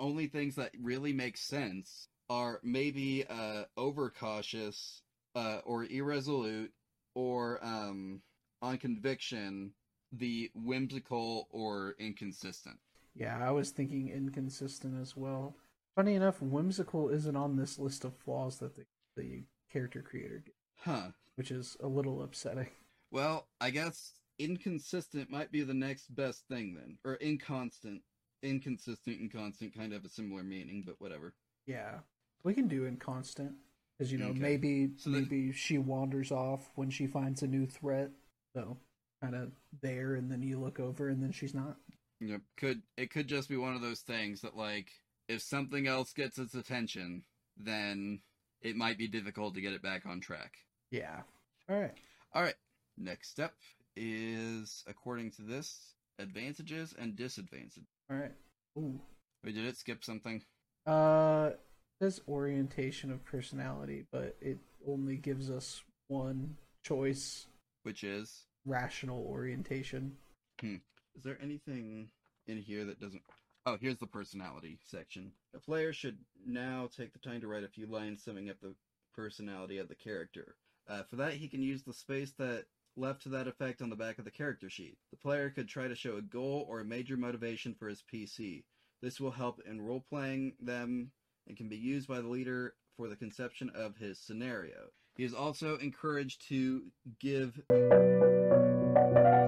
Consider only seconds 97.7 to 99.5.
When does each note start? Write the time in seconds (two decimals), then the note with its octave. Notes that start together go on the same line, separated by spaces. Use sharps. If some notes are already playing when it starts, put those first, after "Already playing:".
Already playing: B2 B4 D5
97.91 F#3 B4 D5
98.21 F#3 B4
98.51 B2 C#5
98.81 B2
98.96 D5 F#5
99.11 B2 D5
99.24 F5
99.33 F#5